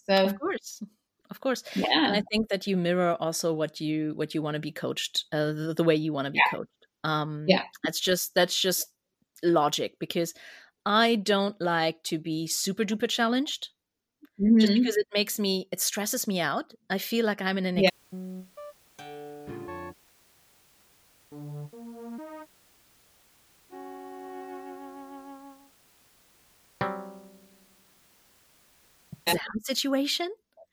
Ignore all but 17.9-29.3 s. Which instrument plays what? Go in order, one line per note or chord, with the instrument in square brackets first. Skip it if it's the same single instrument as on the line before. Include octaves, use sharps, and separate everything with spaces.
[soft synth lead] F#3
D5
[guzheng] D3 G5
[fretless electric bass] A2 C#3 G3 [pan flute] F4
[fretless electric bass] F2 [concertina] C#5 A5
[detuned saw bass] D3
A#3
D#4
[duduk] C#4 [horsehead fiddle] F#4
[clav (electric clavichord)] F#3 G3 C4